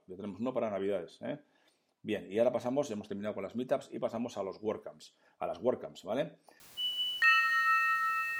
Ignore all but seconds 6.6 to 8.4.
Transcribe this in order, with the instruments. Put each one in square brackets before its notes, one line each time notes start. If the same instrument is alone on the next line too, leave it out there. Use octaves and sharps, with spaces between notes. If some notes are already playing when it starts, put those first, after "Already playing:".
[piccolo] F#7
[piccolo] E6 [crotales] A#6 E7